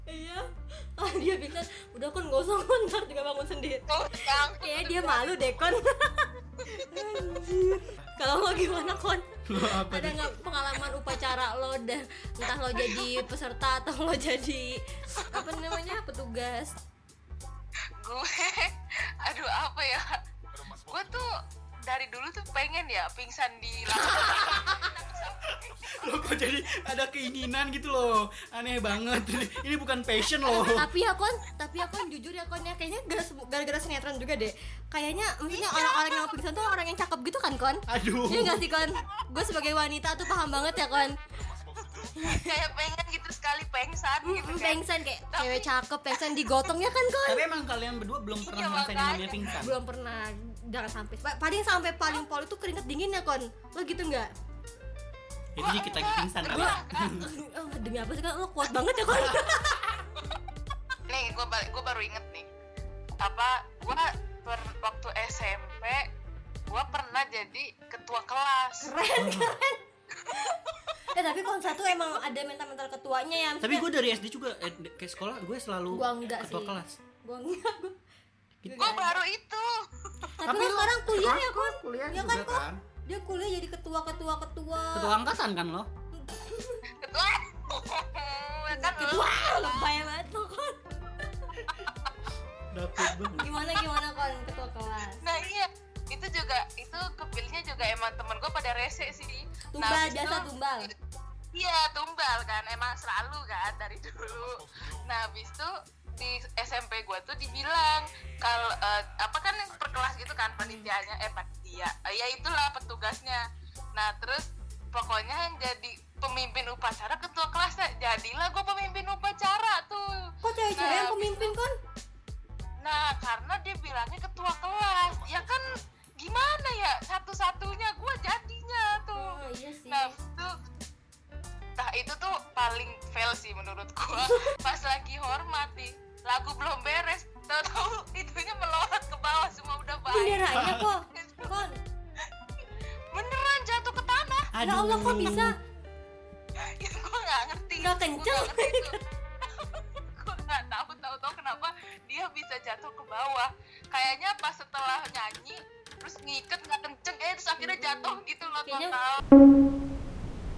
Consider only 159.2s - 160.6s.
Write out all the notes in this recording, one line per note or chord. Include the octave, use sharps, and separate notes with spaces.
C#4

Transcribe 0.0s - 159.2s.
iya. Ah dia pingsan udah kon gosong kon ntar juga bangun sendiri. Yang kayaknya dia malu deh kon Anjir. kalau lo gimana kon Apa ada nggak pengalaman upacara lo dah entah lo jadi peserta atau lo jadi apa namanya petugas? Gue aduh apa ya? Gue tuh dari dulu tuh pengen ya pingsan di lapangan lo kok jadi ada keinginan gitu loh? Aneh banget. Ini bukan passion loh. Tapi ya kon. Tapi ya kon jujur ya kon ya. Kayaknya gara- gara-gara sinetron juga deh. Kayaknya maksudnya orang-orang yang pingsan tuh orang yang cakep gitu kan kon? Aduh. Iya gak sih kon? Gue sebagai wanita tuh paham banget ya kon. Kayak pengen gitu sekali pengsan gitu kan Pengsan kayak cewek cakep, pengsan digotongnya kan kon? tapi emang kalian berdua belum pernah Iya, ngerasain yang namanya pingsan? Belum pernah, jangan sampai. Pa- Paling sampai paling pol itu keringet dingin ya kon? Lo gitu nggak? Itu dikit lagi pingsan kali Gua, oh, demi apa sih kan lo kuat banget ya kon? nih gue balik gue baru inget nih apa gue per waktu SMP gue pernah jadi ketua kelas Keren, keren Eh tapi kon satu emang ada mental-mental ketuanya ya tapi gue dari SD juga eh, kayak sekolah gue selalu Gua enggak ketua sih. kelas Gue enggak, gue gue baru itu Tapi, Tapi lo sekarang kuliah ya sekarang kon? kuliah ya kan kok? kan? Dia kuliah jadi ketua-ketua ketua ketua. Angkatan kan lo? Ketua. Kan Wah, lebay banget lo banget. Gimana gimana kon? Ketua kelas? nah iya. Itu juga itu kepilihnya juga emang temen gue pada rese sih. Tumbal, habis biasa itu- tumbal. Iya tumbal kan. Emang selalu kan dari dulu. Nah habis itu di SMP gue tuh dibilang kalau eh, apa kan yang per kelas gitu kan panitianya eh Eh, ya itulah petugasnya. Nah terus pokoknya yang jadi pemimpin upacara ketua kelasnya jadilah gue pemimpin upacara tuh. Kok cewek-cewek yang Nah, pemimpin kon? Nah, karena dia bilangnya ketua kelas, ya kan gimana ya satu-satunya gue jadinya tuh. Oh iya sih. Nah, itu nah itu tuh paling fail sih menurut gua. Pas lagi hormat nih, lagu belum beres, tahu-tahu itunya melorot ke bawah semua udah baik. Benderanya kok, kon. Beneran jatuh ke tanah. Ya Allah kok bisa? Itu gua nggak ngerti. Gua kenceng. gua nggak tahu tahu-tahu kenapa dia bisa jatuh ke bawah. Kayaknya pas setelah nyanyi terus ngiket nggak kenceng eh terus akhirnya jatuh gitu loh Kayaknya total.